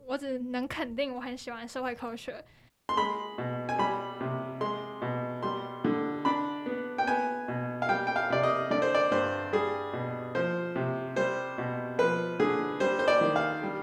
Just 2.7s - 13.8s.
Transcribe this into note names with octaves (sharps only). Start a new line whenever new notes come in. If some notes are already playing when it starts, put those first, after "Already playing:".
C6
G#3 B5
B2
G#5
G3 B5
C3
G#3 C6
B2
G3 C6
D3
D4 B5
B3
G5
B3 G#5
B2
F5
G3 G5
G5
F5
C3 D5
D#5
D3 D5
C5
D5
G2 C5
G3 G#4
B2
F3 C5
C3
G3 C5
B2
F3 B4
D3 G#4
G3 C5
C5
D5
D#3
F5
G3